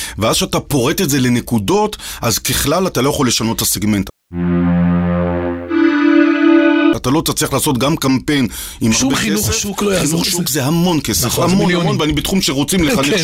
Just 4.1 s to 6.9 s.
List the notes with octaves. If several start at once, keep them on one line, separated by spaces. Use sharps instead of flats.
F2
D4 E4 D#6 F#6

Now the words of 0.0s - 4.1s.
ואז כשאתה פורט את זה לנקודות, אז ככלל אתה לא יכול לשנות את הסגמנט.